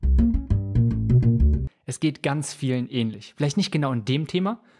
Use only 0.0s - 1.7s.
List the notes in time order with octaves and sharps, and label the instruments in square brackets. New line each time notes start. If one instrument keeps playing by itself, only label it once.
[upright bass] C2
A#3
C#4
G2
A#2
A1
B2
A#2
D2
C2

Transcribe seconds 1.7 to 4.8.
es geht ganz vielen ähnlich. Vielleicht nicht genau in dem Thema,